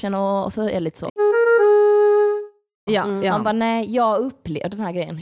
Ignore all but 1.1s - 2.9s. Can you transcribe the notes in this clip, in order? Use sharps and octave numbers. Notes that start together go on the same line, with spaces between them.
G#4
A#4
A#4
G#4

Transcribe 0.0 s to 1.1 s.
känner och, och så är det lite så.